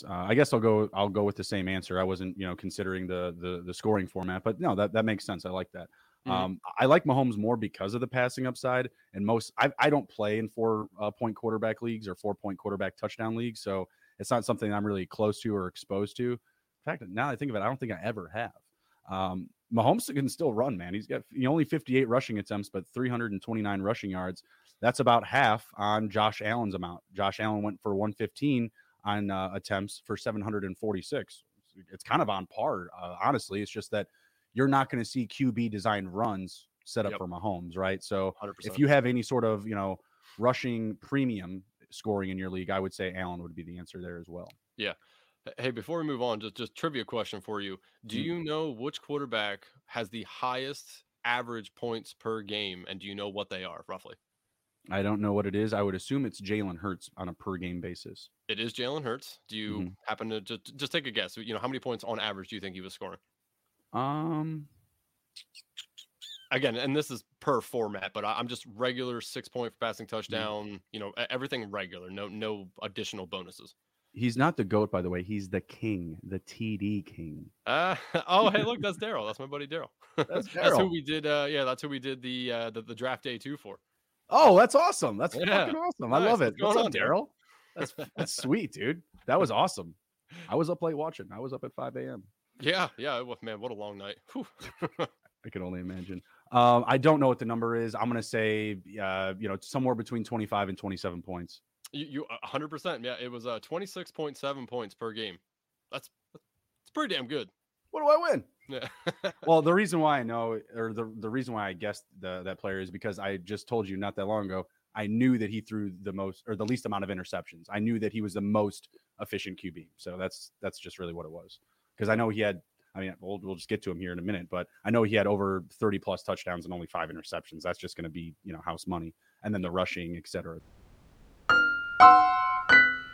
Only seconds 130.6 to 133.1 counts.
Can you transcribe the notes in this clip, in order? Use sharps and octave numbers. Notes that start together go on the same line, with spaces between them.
F6
F#5 C6 E6
F#6 B6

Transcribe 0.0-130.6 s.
Uh, I guess I'll go I'll go with the same answer. I wasn't, you know, considering the the the scoring format, but no, that that makes sense. I like that. Mm-hmm. Um, I like Mahomes more because of the passing upside, and most I, I don't play in four uh, point quarterback leagues or four point quarterback touchdown leagues, so it's not something I'm really close to or exposed to. In fact, now I think of it, I don't think I ever have. Um, Mahomes can still run, man. He's got he only 58 rushing attempts, but 329 rushing yards. That's about half on Josh Allen's amount. Josh Allen went for 115 on uh, attempts for 746. It's kind of on par, uh, honestly. It's just that you're not going to see QB designed runs set up yep. for Mahomes, right? So 100%. if you have any sort of you know rushing premium scoring in your league, I would say Allen would be the answer there as well. Yeah. Hey, before we move on, just just trivia question for you. Do mm-hmm. you know which quarterback has the highest average points per game, and do you know what they are roughly? I don't know what it is. I would assume it's Jalen Hurts on a per game basis. It is Jalen Hurts. Do you mm-hmm. happen to just, just take a guess? You know, how many points on average do you think he was scoring? Um, again, and this is per format, but I'm just regular six point for passing touchdown. Mm-hmm. You know, everything regular. No, no additional bonuses. He's not the goat, by the way. He's the king, the TD king. Uh, oh, hey, look, that's Daryl. That's my buddy Daryl. That's, that's who we did. Uh, yeah, that's who we did the, uh, the the draft day two for. Oh, that's awesome. That's yeah. fucking awesome. Nice. I love it. What's, What's up, Daryl? That's that's sweet, dude. That was awesome. I was up late watching. I was up at 5 a.m. Yeah, yeah. Man, what a long night. I can only imagine. Um, I don't know what the number is. I'm gonna say, uh, you know, somewhere between 25 and 27 points. You, you 100. percent Yeah, it was uh 26.7 points per game. That's that's pretty damn good. What do I win? Yeah. well, the reason why I know, or the the reason why I guessed the, that player is because I just told you not that long ago. I knew that he threw the most or the least amount of interceptions. I knew that he was the most efficient QB. So that's that's just really what it was. Because I know he had. I mean, we'll, we'll just get to him here in a minute, but I know he had over 30 plus touchdowns and only five interceptions. That's just going to be, you know, house money and then the rushing, etc.